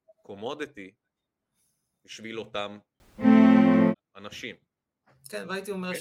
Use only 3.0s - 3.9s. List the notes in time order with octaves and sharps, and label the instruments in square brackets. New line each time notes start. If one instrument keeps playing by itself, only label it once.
[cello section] A2 F3 A3 C4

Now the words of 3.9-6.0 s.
אנשים. כן, והייתי אומר כן.